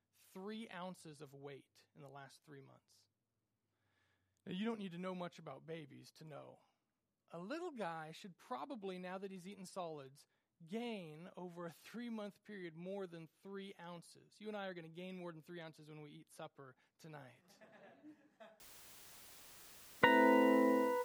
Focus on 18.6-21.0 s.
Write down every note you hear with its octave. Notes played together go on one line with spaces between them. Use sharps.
A3 C4 E4 B4 A#5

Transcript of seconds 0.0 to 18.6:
three ounces of weight in the last three months. Now, you don't need to know much about babies to know. A little guy should probably, now that he's eaten solids, gain over a three month period more than three ounces. You and I are going to gain more than three ounces when we eat supper tonight.